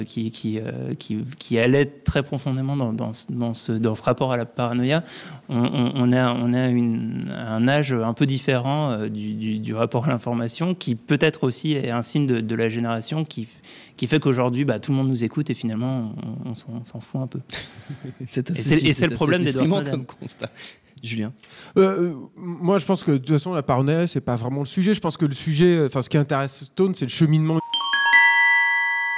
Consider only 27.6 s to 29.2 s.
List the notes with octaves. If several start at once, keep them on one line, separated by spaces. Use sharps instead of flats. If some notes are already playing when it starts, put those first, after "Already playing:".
Already playing: A#5
G7
C#6
G#6
A#5
B6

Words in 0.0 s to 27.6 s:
qui, qui, euh, qui, qui, allaient très profondément dans, dans, dans, ce, dans, ce, rapport à la paranoïa, on, on, a, on a une, un âge un peu différent euh, du, du, rapport à l'information qui peut-être aussi est un signe de, de la génération qui, qui fait qu'aujourd'hui, bah, tout le monde nous écoute et finalement, on, s'en fout un peu. et c'est le problème des comme constat. Julien euh, Moi, je pense que de toute façon, la paranoïa, c'est pas vraiment le sujet. Je pense que le sujet, enfin, ce qui intéresse Stone, c'est le cheminement